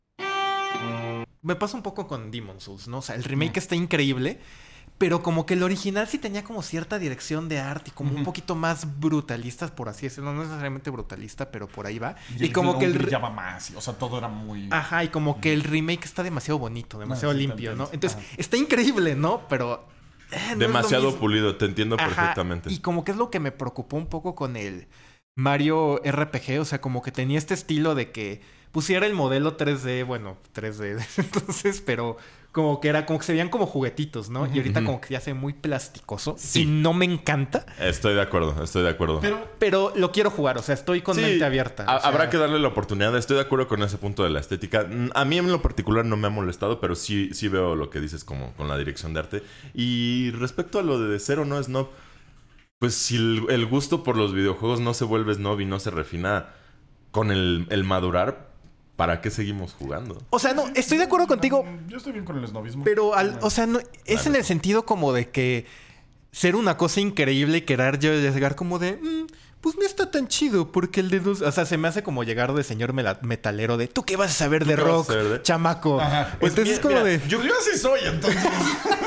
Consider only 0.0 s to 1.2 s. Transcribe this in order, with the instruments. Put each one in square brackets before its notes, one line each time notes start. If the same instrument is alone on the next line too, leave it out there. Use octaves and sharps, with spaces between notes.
[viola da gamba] G4
A#2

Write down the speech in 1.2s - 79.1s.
Me pasa un poco con Demon's Souls, ¿no? O sea, el remake está increíble, pero como que el original sí tenía como cierta dirección de arte y como un poquito más brutalistas, por así decirlo. No necesariamente brutalista, pero por ahí va. Y, como que el... brillaba más. O sea, todo era muy... Ajá, y como que el remake está demasiado bonito, demasiado sí, te limpio, ¿no? Entonces, Ajá. está increíble, ¿no? Pero... eh, no Demasiado pulido, te entiendo Ajá, perfectamente. Y como que es lo que me preocupó un poco con el Mario RPG, o sea, como que tenía este estilo de que pusiera el modelo 3D, bueno, 3D, entonces, pero como que era como que se veían como juguetitos, ¿no? Y ahorita como que ya se ve muy plasticoso Sí. y no me encanta, Estoy de acuerdo, estoy de acuerdo. Pero pero lo quiero jugar, o sea, estoy con Sí, mente abierta. ha- o sea, habrá que darle la oportunidad. Estoy de acuerdo con ese punto de la estética. Mm, A mí en lo particular no me ha molestado, pero sí, sí veo lo que dices como con la dirección de arte. Y respecto a lo de ser o no snob, pues si el, el gusto por los videojuegos no se vuelve snob y no se refina con el, el madurar, ¿para qué seguimos jugando? O sea, no, estoy de acuerdo contigo, Yo estoy bien con el snobismo. Pero, al- o sea, no, es en el sentido como de que ser una cosa increíble y querer yo llegar como de, "Mm, pues no está tan chido porque el de dos, o sea, se me hace como llegar de señor mela- metalero de, ¿tú qué vas a saber de rock, saber de-?" chamaco? Ajá. Pues Entonces es mira, como mira, de, yo, yo sí soy, entonces.